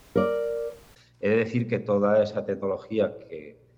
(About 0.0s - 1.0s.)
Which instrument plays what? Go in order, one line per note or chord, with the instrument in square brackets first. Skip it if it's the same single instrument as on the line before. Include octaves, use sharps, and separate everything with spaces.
[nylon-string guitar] A#4 D5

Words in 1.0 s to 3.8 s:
He de decir que toda esa tecnología que